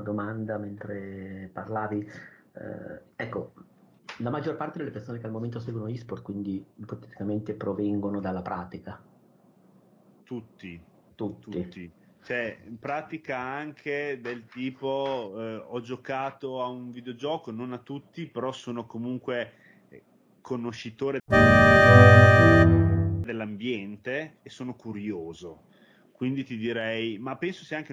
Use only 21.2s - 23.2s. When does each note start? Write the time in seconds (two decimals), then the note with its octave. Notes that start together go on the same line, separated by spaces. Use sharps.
21.32 F1 D#2 G#2 G4 D5 D#5
21.82 G2 A#2 B3
22.38 E2 G2 E3